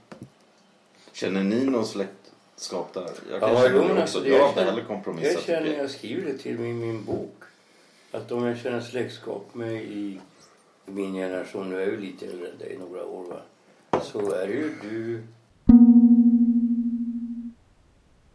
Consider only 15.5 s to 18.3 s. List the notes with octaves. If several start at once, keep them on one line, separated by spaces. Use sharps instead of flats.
A#3 B3